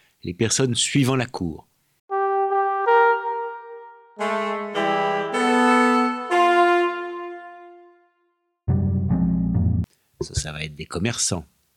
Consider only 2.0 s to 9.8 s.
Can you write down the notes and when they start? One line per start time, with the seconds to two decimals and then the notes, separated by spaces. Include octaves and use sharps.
2.11 G4
2.51 G4
2.87 A#4
4.19 G#3 A3
4.74 E3 G3 G#3 E4 G4
5.34 B3 A4
6.31 F4
8.68 F#2 C3 F#3 G3
9.09 A#1 F3 G#3 C4
9.54 A1 F2 A#2